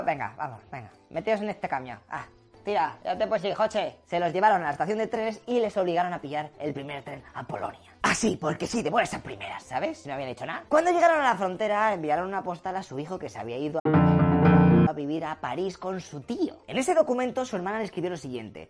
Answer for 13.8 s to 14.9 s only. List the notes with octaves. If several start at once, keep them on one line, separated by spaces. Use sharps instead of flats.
D#3
F2 D3
F2
D3
F2 D#3
D3
A#2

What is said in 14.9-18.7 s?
a vivir a París con su tío. En ese documento, su hermana le escribió lo siguiente.